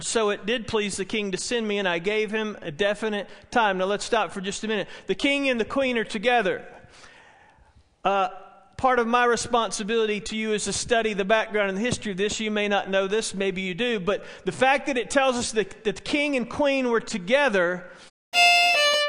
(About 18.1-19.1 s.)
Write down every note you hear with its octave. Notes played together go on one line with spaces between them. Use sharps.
F5 E7
D5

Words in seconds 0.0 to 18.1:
So it did please the king to send me, and I gave him a definite time. Now let's stop for just a minute. The king and the queen are together. Uh, part of my responsibility to you is to study the background and the history of this. You may not know this, maybe you do, but the fact that it tells us that, that the king and queen were together